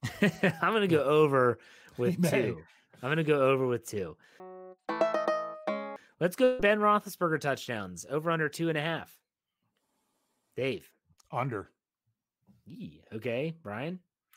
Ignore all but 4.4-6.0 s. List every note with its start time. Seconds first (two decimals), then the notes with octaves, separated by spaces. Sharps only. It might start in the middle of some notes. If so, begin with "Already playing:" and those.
Already playing: F#3
4.89 E3 A3
5.01 E5
5.14 D#5
5.28 D#5
5.67 G#3 C#4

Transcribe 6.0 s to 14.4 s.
Let's go Ben Roethlisberger touchdowns over under two and a half. Dave. Under. okay, Brian.